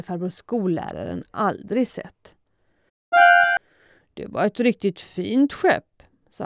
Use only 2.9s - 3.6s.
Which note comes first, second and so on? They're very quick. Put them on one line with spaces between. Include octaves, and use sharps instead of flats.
F5 G5 F#6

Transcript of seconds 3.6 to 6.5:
Det var ett riktigt fint skepp, sa